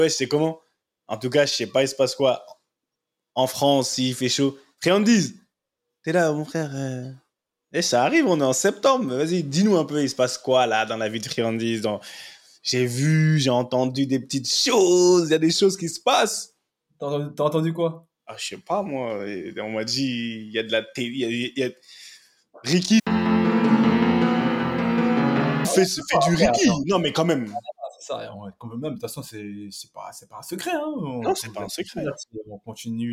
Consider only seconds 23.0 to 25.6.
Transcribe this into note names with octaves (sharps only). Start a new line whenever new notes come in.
F2 A3
F2 A3
E3 A#3
A#3
C#3 A3
F2 A#3
F2 B3
E3 B3
C3
F2 B3
F2 A#3
E3 B3
C#3
D#2 G#3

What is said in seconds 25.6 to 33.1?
fait, fait du Ricky. Non, mais quand même. C'est ça, quand même, de toute façon, c'est pas, pas un secret. Hein. non, c'est pas un secret. On continue